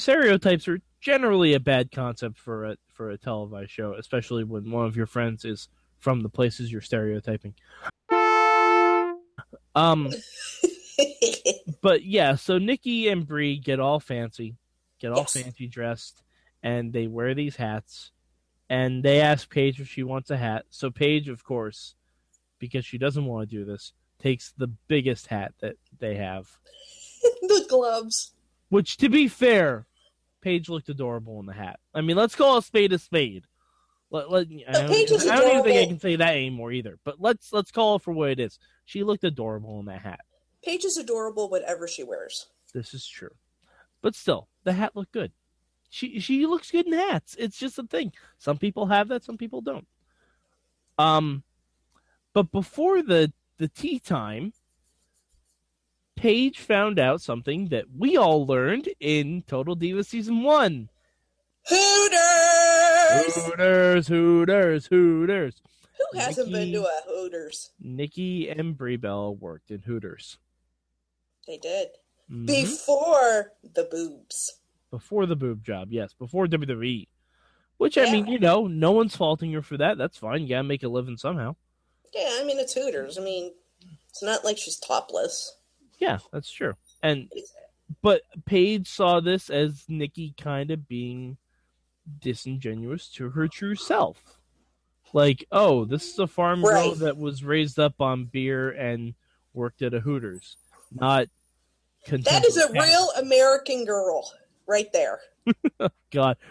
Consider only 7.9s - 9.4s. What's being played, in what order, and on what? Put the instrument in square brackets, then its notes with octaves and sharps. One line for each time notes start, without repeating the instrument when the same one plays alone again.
[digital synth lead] F4 [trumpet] A4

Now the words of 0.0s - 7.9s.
stereotypes are generally a bad concept for a for a televised show, especially when one of your friends is from the places you're stereotyping.